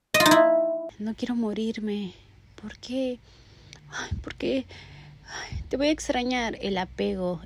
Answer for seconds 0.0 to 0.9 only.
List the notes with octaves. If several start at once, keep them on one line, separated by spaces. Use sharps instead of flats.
D#5
F4
D#4
E4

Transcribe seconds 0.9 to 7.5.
no quiero morirme. ¿Por qué? Ay, ¿Por qué? Te voy a extrañar el apego,